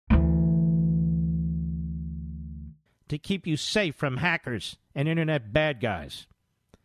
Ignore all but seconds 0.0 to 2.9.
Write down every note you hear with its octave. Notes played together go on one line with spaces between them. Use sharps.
D2 E3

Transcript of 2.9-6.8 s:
to keep you safe from hackers and internet bad guys.